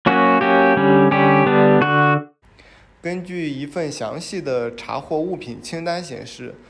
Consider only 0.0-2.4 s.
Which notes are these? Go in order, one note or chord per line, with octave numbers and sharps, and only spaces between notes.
F#3 A#3 C#4 F#4
F#3 A#3 C#4 G4
D3 G3 C#4
D3 G3 C#4 G4
D3 G3 B3 D4
D3 F#4